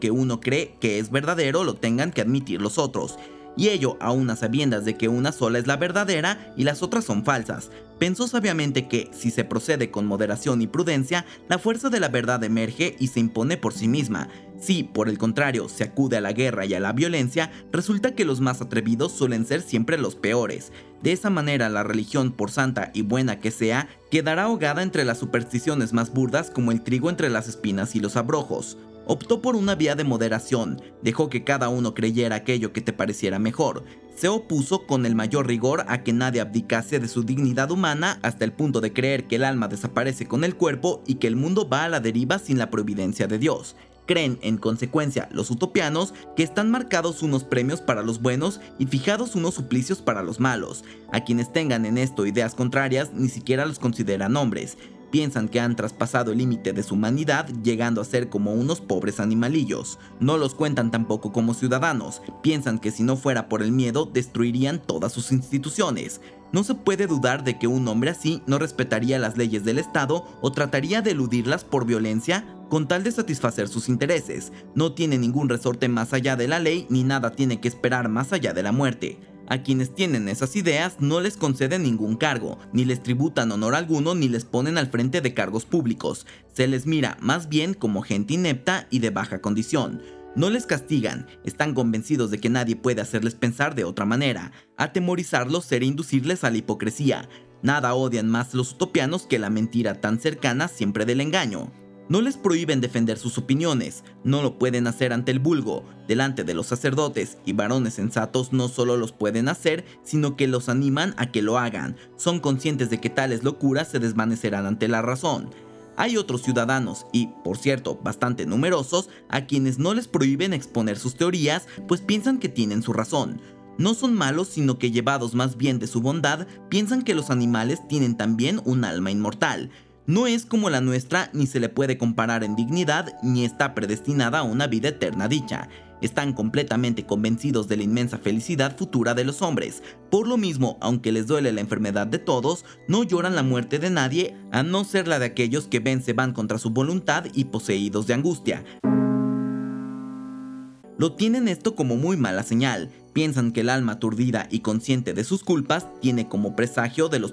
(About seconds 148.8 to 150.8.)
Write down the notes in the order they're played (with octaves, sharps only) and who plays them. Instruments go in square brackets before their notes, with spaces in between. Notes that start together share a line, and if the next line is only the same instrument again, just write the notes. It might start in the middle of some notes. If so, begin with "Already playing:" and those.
[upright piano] C3 G#3